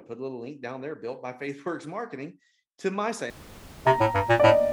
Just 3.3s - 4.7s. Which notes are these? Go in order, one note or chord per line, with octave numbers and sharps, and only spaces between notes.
C3 A#5
A2
G2
A#2
D5
A2 D#5